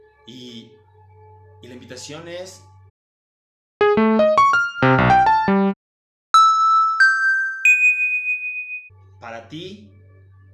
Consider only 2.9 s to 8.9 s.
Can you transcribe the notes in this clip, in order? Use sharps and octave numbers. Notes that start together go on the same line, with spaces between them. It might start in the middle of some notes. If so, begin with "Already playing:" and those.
G#4
A3
D#5
C#6
F6
C3
B1
G5
A5
G3
E6
G6
D#7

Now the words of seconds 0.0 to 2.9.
y, y la invitación es